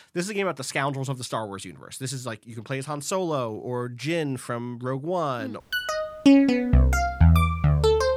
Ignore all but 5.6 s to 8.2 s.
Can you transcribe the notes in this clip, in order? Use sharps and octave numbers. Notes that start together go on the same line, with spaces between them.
F#6
D#5
C#4
B3
C2
F5
E2
D6
D2
A4
C5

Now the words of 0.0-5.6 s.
This is a game about the scoundrels of the Star Wars universe. This is like you can play as Han Solo or Jyn from Rogue One Hmm.